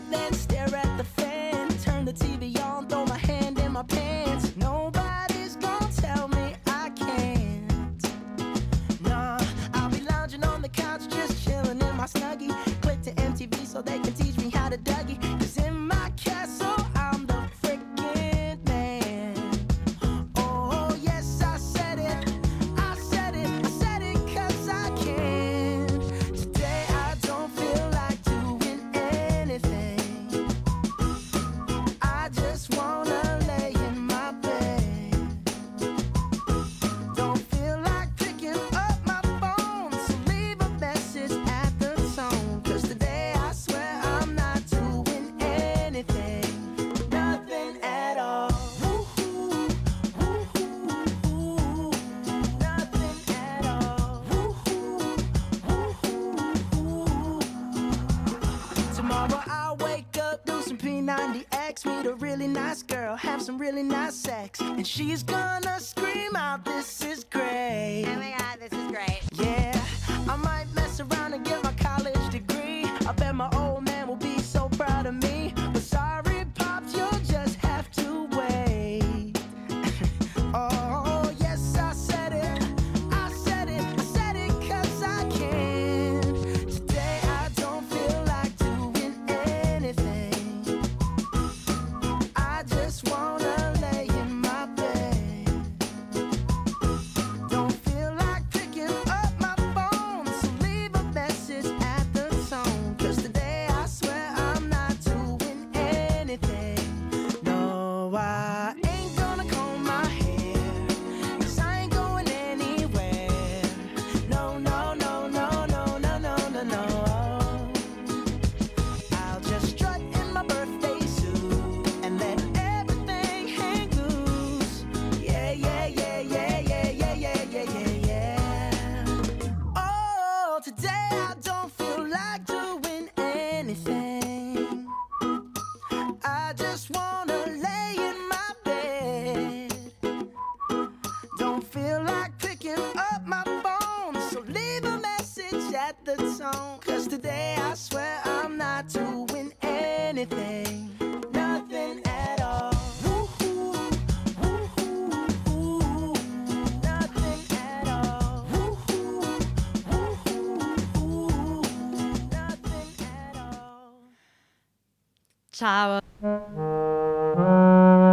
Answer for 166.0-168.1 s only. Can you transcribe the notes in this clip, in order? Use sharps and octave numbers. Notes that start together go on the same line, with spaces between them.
G#3
D#3
F3
F#3